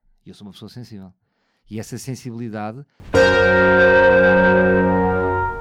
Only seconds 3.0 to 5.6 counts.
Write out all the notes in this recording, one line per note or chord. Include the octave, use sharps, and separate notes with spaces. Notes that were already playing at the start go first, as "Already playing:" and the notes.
F#2 A#4 C5